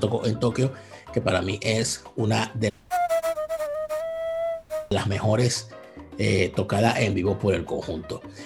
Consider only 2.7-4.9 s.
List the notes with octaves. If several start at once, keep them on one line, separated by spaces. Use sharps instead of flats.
F#5
F5
E5
E5
D#5
E5
D#5
D5
D#5
D#5
E5
D#5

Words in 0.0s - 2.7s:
tocó en Tokio, que para mí es una de